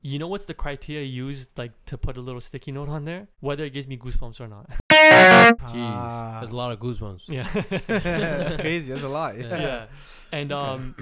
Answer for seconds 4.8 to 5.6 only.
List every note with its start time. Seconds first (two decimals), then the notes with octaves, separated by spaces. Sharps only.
4.91 D#4
5.11 F#3
5.31 A#3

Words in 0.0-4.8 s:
You know what's the criteria I use like to put a little sticky note on there? Whether it gives me goosebumps or not.